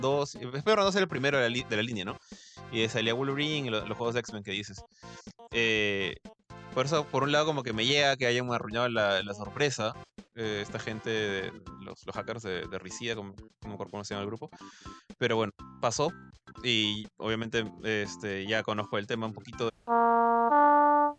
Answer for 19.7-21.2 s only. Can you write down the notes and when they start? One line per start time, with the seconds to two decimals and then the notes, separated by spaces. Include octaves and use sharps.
19.89 A#3
20.50 D4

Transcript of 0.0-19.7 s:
2. Spider-Man 2 era el primero de la, línea, ¿no? y salía Wolverine y los, juegos de X-Men que dices. Eh, por eso, por un lado, como que me llega que hayan arruinado la, la sorpresa. Eh, esta gente, los, hackers de, de Ricida, como, como llama el grupo. Pero bueno, pasó. Y obviamente este, ya conozco el tema un poquito